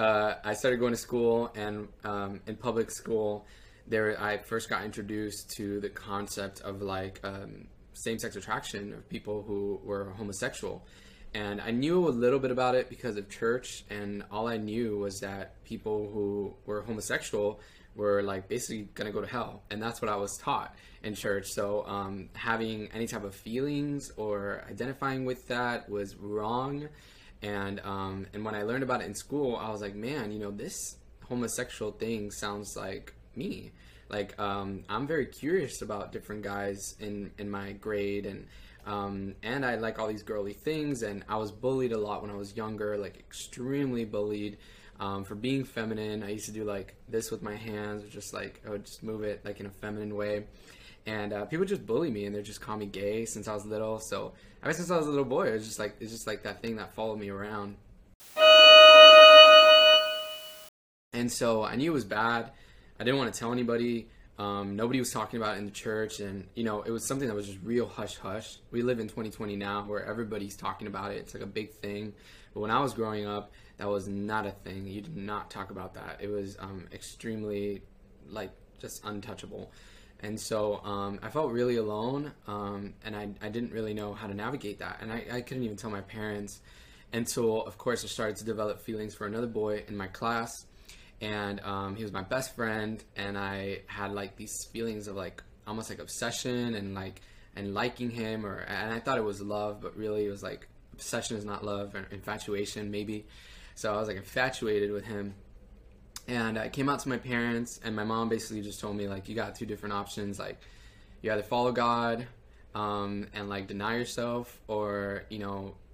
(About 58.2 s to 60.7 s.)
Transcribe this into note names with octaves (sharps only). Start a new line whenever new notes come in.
D#5 F#6